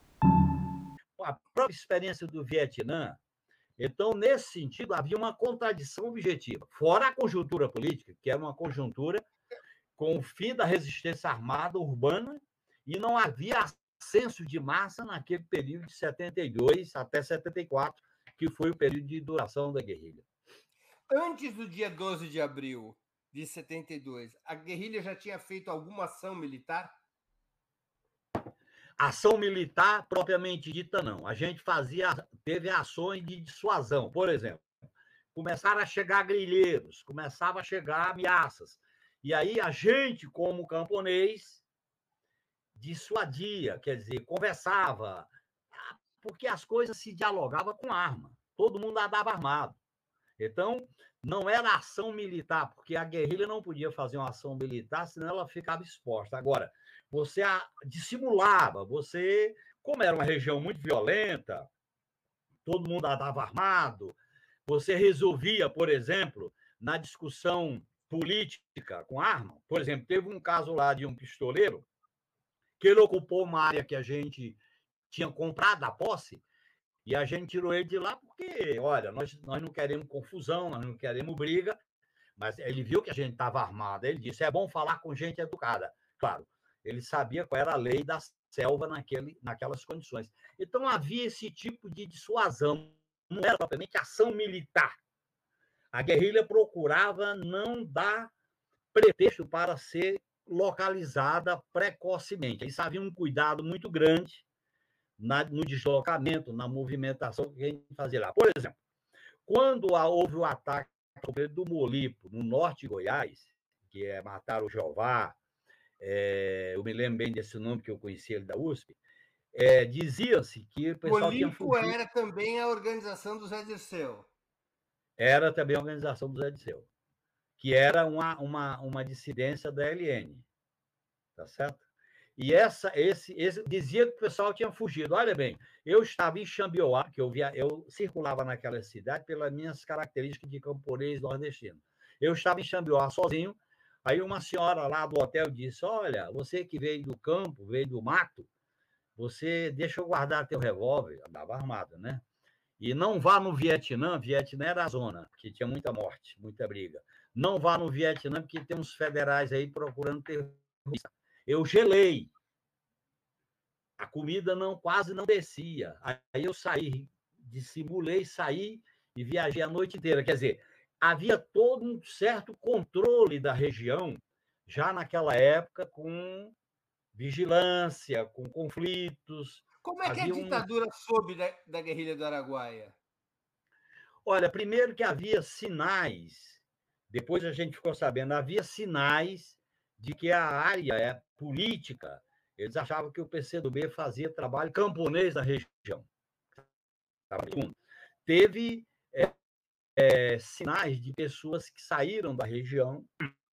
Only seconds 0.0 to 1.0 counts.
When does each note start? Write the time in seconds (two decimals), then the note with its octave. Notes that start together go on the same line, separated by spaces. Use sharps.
0.22 E2 D3 F#3 C#4 A5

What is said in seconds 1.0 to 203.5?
a própria experiência do Vietnã. Então, nesse sentido, havia uma contradição objetiva, fora a conjuntura política, que era uma conjuntura com o fim da resistência armada urbana, e não havia ascenso de massa naquele período de 72 até 74, que foi o período de duração da guerrilha. Antes do dia 12 de abril de 72, a guerrilha já tinha feito alguma ação militar? Ação militar propriamente dita, não. A gente fazia, teve ações de dissuasão. Por exemplo, começaram a chegar grilheiros, começava a chegar ameaças. E aí a gente, como camponês, dissuadia, quer dizer, conversava, porque as coisas se dialogavam com arma. Todo mundo andava armado. Então, não era ação militar, porque a guerrilha não podia fazer uma ação militar, senão ela ficava exposta. Agora, você dissimulava, você, como era uma região muito violenta, todo mundo andava armado, você resolvia, por exemplo, na discussão política com arma. Por exemplo, teve um caso lá de um pistoleiro que ele ocupou uma área que a gente tinha comprado a posse e a gente tirou ele de lá porque, olha, nós, nós não queremos confusão, nós não queremos briga, mas ele viu que a gente estava armado. Ele disse: é bom falar com gente educada. Claro, ele sabia qual era a lei da selva naquele, naquelas condições. Então havia esse tipo de dissuasão, não era propriamente ação militar. A guerrilha procurava não dar pretexto para ser localizada precocemente. Eles havia um cuidado muito grande na, no deslocamento, na movimentação que a gente fazia lá. Por exemplo, quando houve o ataque do Molipo, no norte de Goiás, que é matar o Jeová, é, eu me lembro bem desse nome que eu conheci ele da USP, é, dizia-se que o pessoal Molipo era também a organização do Zé Dirceu era também a organização do Zé Disseu, que era uma, uma, uma dissidência da LN. Tá certo? E essa, esse, esse dizia que o pessoal tinha fugido. Olha bem, eu estava em Xambioá, que eu via, eu circulava naquela cidade pelas minhas características de camponês nordestino. Eu estava em Xambioá sozinho, aí uma senhora lá do hotel disse: Olha, você que veio do campo, veio do mato, você deixa eu guardar teu revólver, andava armado, né? E não vá no Vietnã, Vietnã era a zona, que tinha muita morte, muita briga. Não vá no Vietnã, porque tem uns federais aí procurando terrorista. Eu gelei. A comida não quase não descia. Aí eu saí, dissimulei, saí e viajei a noite inteira. Quer dizer, havia todo um certo controle da região já naquela época com vigilância, com conflitos, como é que a ditadura um... soube da, da guerrilha do Araguaia? Olha, primeiro que havia sinais, depois a gente ficou sabendo, havia sinais de que a área é política, eles achavam que o PCdoB fazia trabalho camponês na região. Teve é, é, sinais de pessoas que saíram da região,